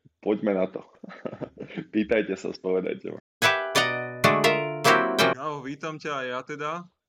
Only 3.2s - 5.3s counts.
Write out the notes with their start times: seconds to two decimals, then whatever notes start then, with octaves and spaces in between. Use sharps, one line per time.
3.42 G4 B4 E5 F#5 G#5
3.75 B2 D5 D#5 F#5 A#5
4.24 D3 G#3 A3 D4 F#4
4.44 F4 A#4 E5
4.84 F#3 A#3 C4 E4 F#4 G4
5.19 C3 F3 A#3 C#4 F#4 G5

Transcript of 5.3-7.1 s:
Gao, vítam ťa aj ja teda.